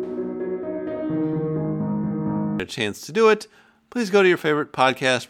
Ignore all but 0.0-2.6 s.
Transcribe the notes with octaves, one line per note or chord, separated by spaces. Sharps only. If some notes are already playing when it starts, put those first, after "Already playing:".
Already playing: B2 F#3 D#4
F#3
F#3
D#4
D#4
D#3
D#3
G#3
G#2
D#3
G#2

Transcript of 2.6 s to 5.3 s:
a chance to do it, please go to your favorite podcast